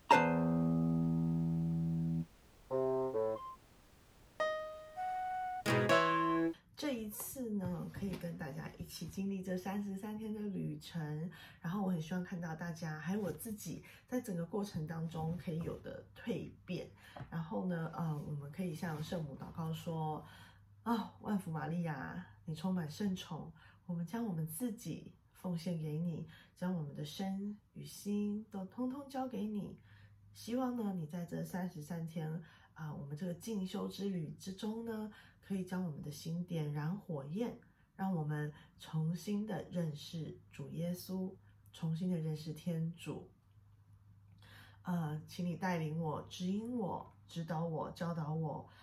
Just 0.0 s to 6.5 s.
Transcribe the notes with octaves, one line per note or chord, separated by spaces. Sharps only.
E2 G#3 B4 C5 A5 A#5
C3
A2
C6
D#5
F#5
G#2 B2 G#3 E4
E3 C#5 E5 C6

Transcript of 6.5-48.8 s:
这一次呢，可以跟大家一起经历这三十三天的旅程，然后我很希望看到大家还有我自己在整个过程当中可以有的蜕变。然后呢，呃，我们可以向圣母祷告说：啊，万福玛利亚，你充满圣宠，我们将我们自己奉献给你，将我们的身与心都通通交给你。希望呢，你在这三十三天啊，我们这个进修之旅之中呢。可以将我们的心点燃火焰，让我们重新的认识主耶稣，重新的认识天主。呃，请你带领我，指引我，指导我，教导我，